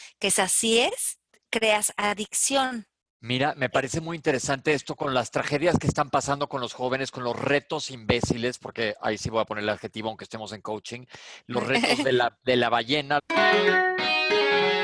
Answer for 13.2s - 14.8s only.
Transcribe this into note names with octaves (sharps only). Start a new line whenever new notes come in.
E4
G#3 F#4
F#3 G#4
F#4
D#4
D#4 G#4
C#4
F#3
F#3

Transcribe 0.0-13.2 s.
que sacies, creas adicción. Mira, me parece muy interesante esto con las tragedias que están pasando con los jóvenes, con los retos imbéciles, porque ahí sí voy a poner el adjetivo aunque estemos en coaching, los retos de la, de la ballena,